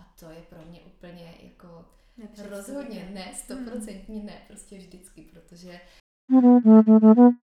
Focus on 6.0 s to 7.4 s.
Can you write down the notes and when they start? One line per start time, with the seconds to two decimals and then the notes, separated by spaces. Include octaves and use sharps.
6.30 C4
6.42 B3
6.64 A3
6.86 A3
7.01 A3
7.16 B3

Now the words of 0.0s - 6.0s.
A to je pro mě úplně jako rozhodně ne, stoprocentně hmm. ne, prostě vždycky, protože